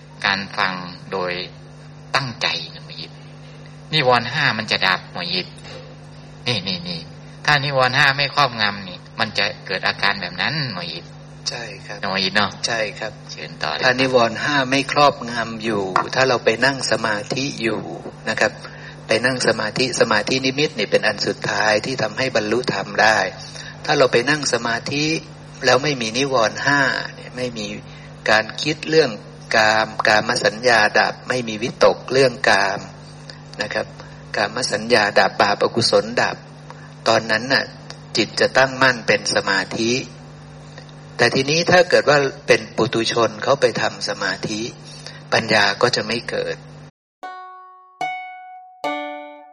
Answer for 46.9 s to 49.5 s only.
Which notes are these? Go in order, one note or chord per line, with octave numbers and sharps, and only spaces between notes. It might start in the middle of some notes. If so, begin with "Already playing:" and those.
F#4
F#5
D4 F#5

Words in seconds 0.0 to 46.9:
การฟังโดยตั้งใจนะมยิดนิวรณ์ห้ามันจะดับมยิดนี่นี่นี่ถ้านิวรณ์ห้าไม่ครอบงำนี่ มันจะเกิดอาการแบบนั้นมยิดใช่ครับมยิดเนาะใช่ครับ เชิญต่อถ้านิวรณ์ห้าไม่ครอบงำอยู่ถ้าเราไปนั่งสมาธิอยู่นะครับไปนั่งสมาธิสมาธินิมิตนี่เป็นอันสุดท้ายที่ทำให้บรรลุธรรมได้ถ้าเราไปนั่งสมาธิแล้วไม่มีนิวรณ์ห้าเนี่ยไม่มีการคิดเรื่องกาม กามสัญญาดับไม่มีวิตกเรื่องกามนะครับกามสัญญาดับบาปอกุศลดับตอนนั้นน่ะจิตจะตั้งมั่นเป็นสมาธิแต่ทีนี้ถ้าเกิดว่าเป็นปุตุชนเขาไปทำสมาธิปัญญาก็จะไม่เกิด